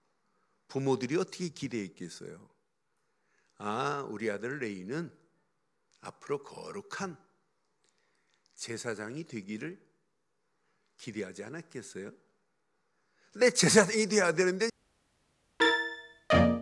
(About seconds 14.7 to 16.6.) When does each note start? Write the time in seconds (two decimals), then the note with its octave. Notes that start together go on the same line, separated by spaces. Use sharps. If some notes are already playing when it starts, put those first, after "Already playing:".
15.60 E4 A#4 A6
16.30 F2 C#3 A#3 D5 D#5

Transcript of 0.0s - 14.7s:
부모들이 어떻게 기대했겠어요? 아, 우리 아들 레이는 앞으로 거룩한 제사장이 되기를 기대하지 않았겠어요? 근데 제사장이 돼야 되는데